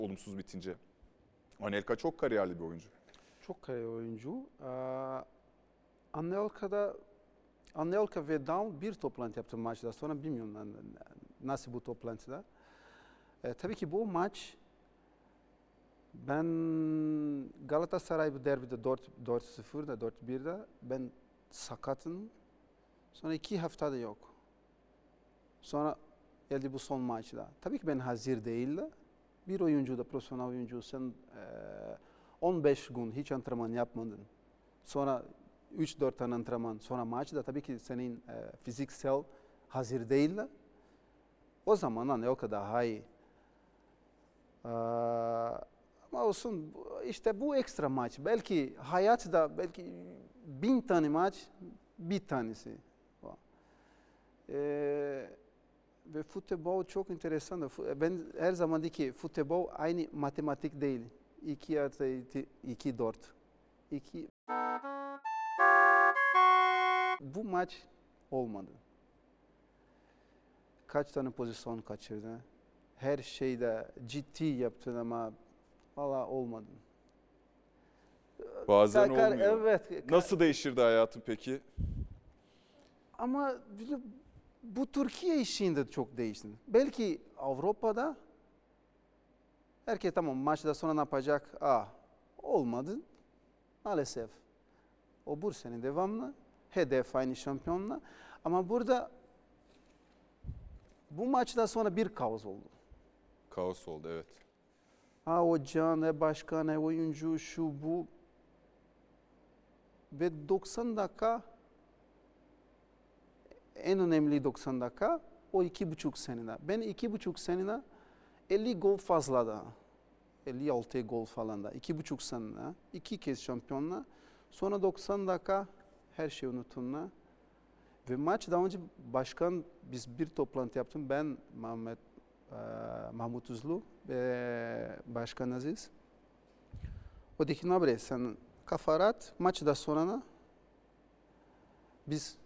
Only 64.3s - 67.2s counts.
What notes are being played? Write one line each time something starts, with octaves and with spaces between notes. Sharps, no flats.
B3 D#4 A4
C#4
A5
F4 G4 C#5
C#5 C6
F#4 C6 C#6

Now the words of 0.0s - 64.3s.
olumsuz bitince. Anelka çok kariyerli bir oyuncu. Çok kare oyuncu. Ee, Anelka'da Anelka ve Down bir toplantı yaptı maçta. Sonra bilmiyorum nasıl bu toplantıda. Ee, tabii ki bu maç ben Galatasaray bu derbide 4 4-0'da 4-1'de ben sakatım. Sonra iki haftada yok. Sonra geldi bu son maçta. Tabii ki ben hazır değildi. Bir oyuncu da profesyonel oyuncu sen eee 15 gün hiç antrenman yapmadın. Sonra 3-4 tane antrenman. Sonra maçta tabii ki senin e, fiziksel hazır değil. O zaman hani o kadar iyi. Ee, ama olsun işte bu ekstra maç. Belki hayatta belki bin tane maç bir tanesi. Ee, ve futbol çok enteresan. Ben her zaman diyorum ki futbol aynı matematik değil. 2 artı 2 4. İki,